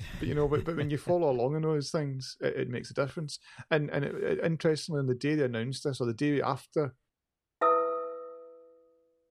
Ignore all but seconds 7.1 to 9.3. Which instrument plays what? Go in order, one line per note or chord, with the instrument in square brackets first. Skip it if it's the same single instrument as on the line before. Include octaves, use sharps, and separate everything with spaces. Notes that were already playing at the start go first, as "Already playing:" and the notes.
[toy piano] E4 B4 E5 A5 D#6 E6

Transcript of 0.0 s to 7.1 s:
but you know, but, but when you follow along in those things, it, it makes a difference. And and it, it, interestingly, on the day they announced this, or the day after,